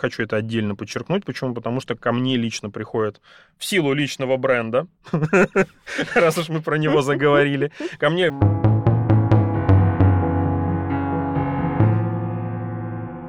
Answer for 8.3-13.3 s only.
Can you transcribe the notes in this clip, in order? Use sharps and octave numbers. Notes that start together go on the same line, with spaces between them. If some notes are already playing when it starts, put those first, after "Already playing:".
Already playing: C#3
G#2 E3
F#1 A2
E2 A#2
A2 C#3
A2 E3
G#2
F#1
G2
E2
G2 C#3
F#2
F2 E3
F#2
F#1
E2
C#3
E3
F#1
E2
A2 F3